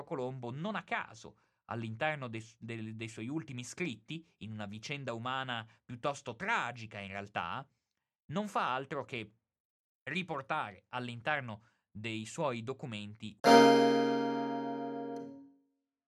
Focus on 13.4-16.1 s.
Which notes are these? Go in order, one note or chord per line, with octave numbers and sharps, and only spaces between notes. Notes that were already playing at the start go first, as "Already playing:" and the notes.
C#3 A#3 D#4 G4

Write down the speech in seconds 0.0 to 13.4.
Colombo, non a caso, all'interno dei, dei, dei suoi ultimi scritti, in una vicenda umana piuttosto tragica in realtà, non fa altro che riportare all'interno dei suoi documenti